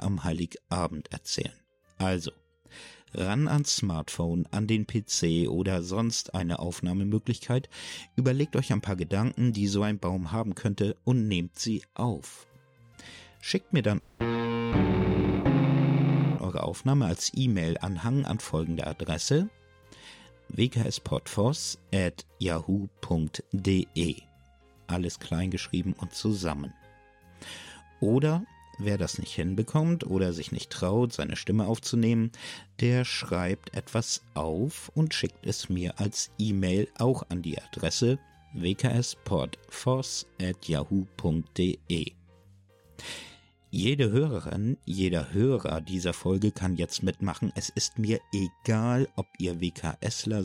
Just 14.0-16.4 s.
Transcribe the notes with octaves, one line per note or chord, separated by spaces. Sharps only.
A#2
A#1 G2 D3 F#3
C#3 E3 C4 C#4